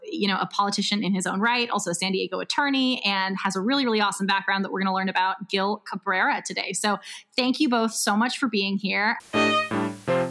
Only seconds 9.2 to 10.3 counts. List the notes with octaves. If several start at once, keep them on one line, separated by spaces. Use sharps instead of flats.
A2 A3 D4 G4 D#5
A2 G3 D4
C3 F3 C4 F4 C5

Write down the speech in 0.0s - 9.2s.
you know a politician in his own right, also a San Diego attorney, and has a really really awesome background that we're going to learn about. Gil Cabrera today. So thank you both so much for being here.